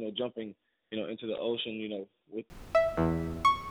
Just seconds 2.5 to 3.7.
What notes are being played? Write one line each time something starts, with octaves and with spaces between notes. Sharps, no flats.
E5
E2
C#6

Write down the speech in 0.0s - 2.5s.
know, jumping, you know, into the ocean, you know, with